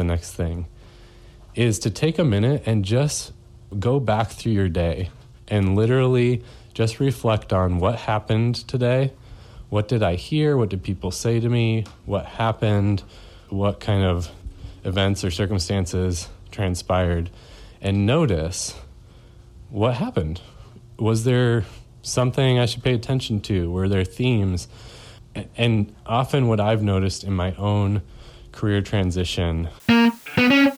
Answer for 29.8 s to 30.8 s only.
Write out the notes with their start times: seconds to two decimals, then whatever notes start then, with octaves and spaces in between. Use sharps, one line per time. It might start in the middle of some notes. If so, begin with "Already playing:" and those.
29.89 A#3
30.38 B3
30.50 C#4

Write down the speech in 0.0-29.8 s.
next thing. Is to take a minute and just go back through your day and literally just reflect on what happened today. What did I hear? What did people say to me? What happened? What kind of events or circumstances transpired? And notice what happened. Was there something I should pay attention to? Were there themes? And often, what I've noticed in my own career transition,